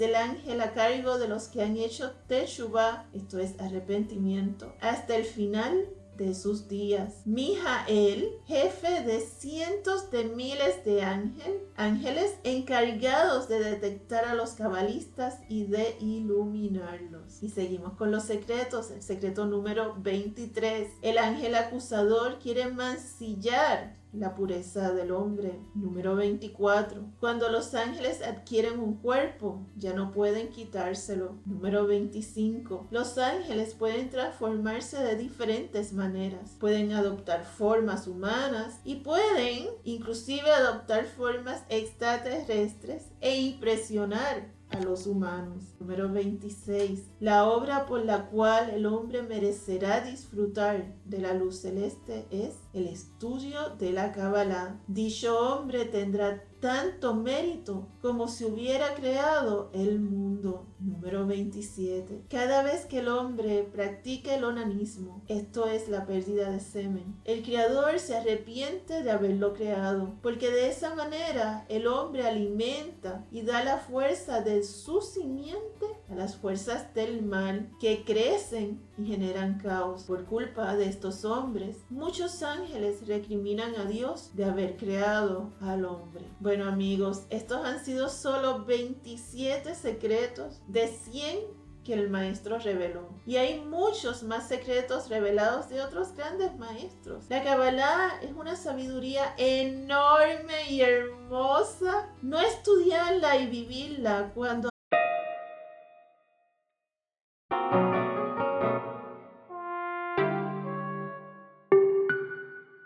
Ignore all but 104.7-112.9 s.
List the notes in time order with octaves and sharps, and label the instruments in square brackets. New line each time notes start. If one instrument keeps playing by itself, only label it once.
[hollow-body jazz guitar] D#5 F5
[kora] A#3 C4 F4 F#4
B2 F#3 B3 C#4
A3 F#4 D5
G#4
C#4 A#4
B2 A3 B3
[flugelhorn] F4
[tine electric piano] D3 G3 [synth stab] E4 G4
[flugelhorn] C#5
[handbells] G4
F#6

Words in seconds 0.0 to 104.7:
el ángel a cargo de los que han hecho Teshuvah, esto es arrepentimiento, hasta el final de sus días. Mijael, jefe de cientos de miles de ángeles, ángeles encargados de detectar a los cabalistas y de iluminarlos. Y seguimos con los secretos. El secreto número 23. El ángel acusador quiere mancillar la pureza del hombre. Número 24. Cuando los ángeles adquieren un cuerpo, ya no pueden quitárselo. Número 25. Los ángeles pueden transformarse de diferentes maneras. Pueden adoptar formas humanas y pueden inclusive adoptar formas extraterrestres e impresionar a los humanos. Número 26. La obra por la cual el hombre merecerá disfrutar de la luz celeste es el estudio de la Kabbalah. Dicho hombre tendrá tanto mérito como si hubiera creado el mundo. Número 27. Cada vez que el hombre practica el onanismo, esto es la pérdida de semen, el Creador se arrepiente de haberlo creado, porque de esa manera el hombre alimenta y da la fuerza de su simiente a las fuerzas del mal que crecen y generan caos. Por culpa de estos hombres, muchos ángeles recriminan a Dios de haber creado al hombre. Bueno amigos, estos han sido solo 27 secretos de 100 que el maestro reveló. Y hay muchos más secretos revelados de otros grandes maestros. La Kabbalah es una sabiduría enorme y hermosa. No estudiarla y vivirla cuando